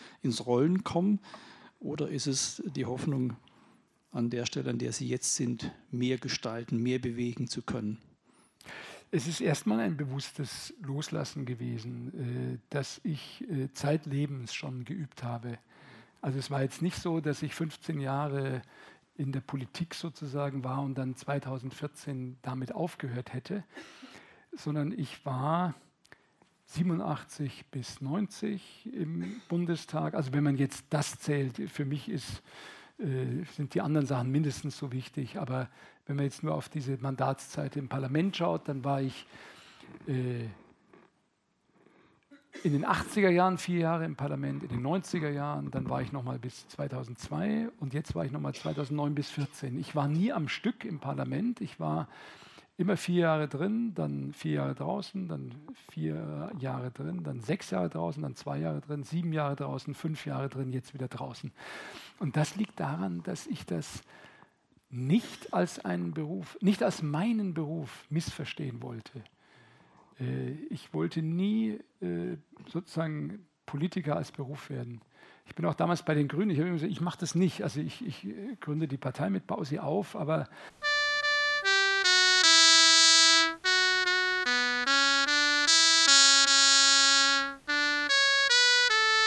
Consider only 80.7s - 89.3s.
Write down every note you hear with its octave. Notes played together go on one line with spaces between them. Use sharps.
D5
D5
G4
F#4
E4
F#4
F#4
B3
C#4
D4
E4
C#4
C#4
D4
C#5
B4
A4